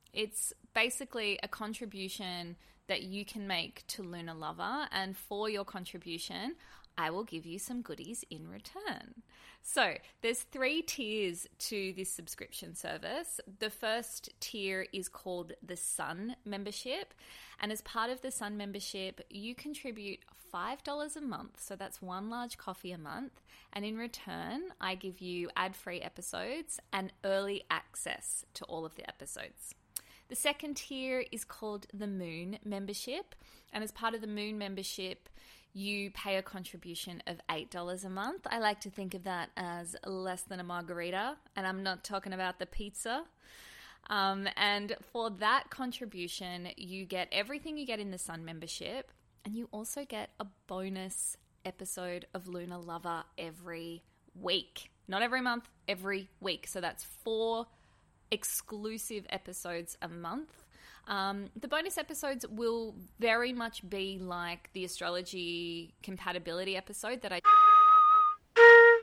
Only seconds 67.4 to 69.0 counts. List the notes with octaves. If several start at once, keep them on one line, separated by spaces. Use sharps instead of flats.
D#6
A#4